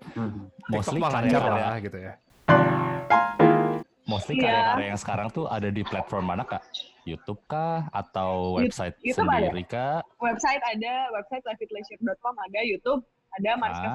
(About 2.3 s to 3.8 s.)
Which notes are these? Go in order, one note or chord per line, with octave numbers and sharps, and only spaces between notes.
G#1 C3 F3 D5 C6 F#6
F5 G#5 A#5 C6
D#3 G#3 A#3 E4 F4